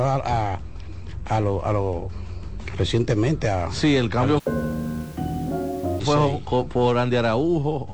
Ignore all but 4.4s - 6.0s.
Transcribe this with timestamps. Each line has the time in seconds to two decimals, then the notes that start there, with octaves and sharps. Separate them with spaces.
4.46 D1 D#2 C5 F#6
5.17 E1 E2 D#3 F#5 F#7
5.47 C#4 D#4 F#4 F5
5.83 F#2 F4 D#5